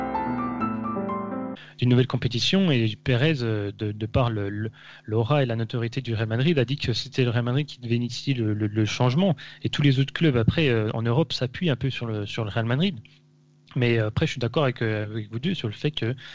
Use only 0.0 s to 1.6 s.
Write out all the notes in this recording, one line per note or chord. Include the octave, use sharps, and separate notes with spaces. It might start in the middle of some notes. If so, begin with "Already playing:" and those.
Already playing: C2 A3 C4 G5
A5
B2
D6
A2 E6
D6
G3
C6
C4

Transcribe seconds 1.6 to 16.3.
nouvelle compétition et Pérez, euh, de, par l'aura et la notoriété du Real Madrid, a dit que c'était le Real Madrid qui devait initier le, changement et tous les autres clubs après euh, en Europe s'appuient un peu sur le, sur le Real Madrid. Mais euh, après, je suis d'accord avec, vous deux sur le fait que